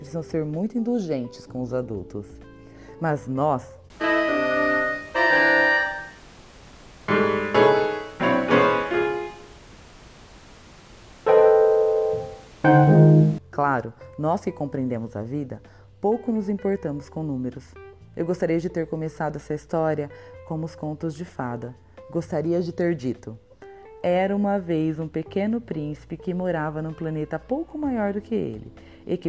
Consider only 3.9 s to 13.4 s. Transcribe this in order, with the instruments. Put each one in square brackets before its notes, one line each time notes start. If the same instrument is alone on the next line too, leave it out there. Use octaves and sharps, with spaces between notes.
[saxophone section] A3 E4 [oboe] D#5
[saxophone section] C3 D4
[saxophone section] E4 F4 C5 [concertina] D5 A#5
[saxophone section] E3 D4 C5 [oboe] G5
[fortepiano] G#2 G3 A3
D#4 E4 G#4 A4 B4 C#5
F#3 C4 D4 E4 C#5
E3 G#3 B3 C#4 B4 C5
F4 G#4
[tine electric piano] A4 B4 C5 D#5 G5
D3 D#4 C5 F#5 G5 G6
D#3 G#3 D#4 F4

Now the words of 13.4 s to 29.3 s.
claro, nós que compreendemos a vida, pouco nos importamos com números. Eu gostaria de ter começado essa história como os contos de fada. Gostaria de ter dito: Era uma vez um pequeno príncipe que morava num planeta pouco maior do que ele e que